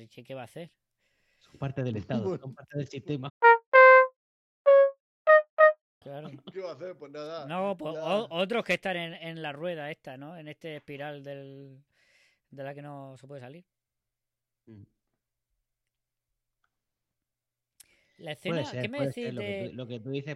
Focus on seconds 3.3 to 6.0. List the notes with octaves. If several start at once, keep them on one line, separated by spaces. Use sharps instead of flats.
A#4
C5
C#5
D#5
D#5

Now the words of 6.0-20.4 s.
Claro. ¿Qué va a hacer? Pues nada. No, pues o- otros que están en, en la rueda esta, ¿no? En este espiral del, de la que no se puede salir. Mm. La escena, ser, ¿qué me puede decís ser, lo, que tú, lo que tú dices